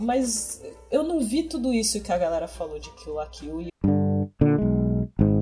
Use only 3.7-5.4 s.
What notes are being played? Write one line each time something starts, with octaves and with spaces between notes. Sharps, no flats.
G2 D3
A#2 D3
B1 G#3
G#1 G#2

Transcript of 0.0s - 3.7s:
Mas eu não vi tudo isso que a galera falou de Kill la Kill e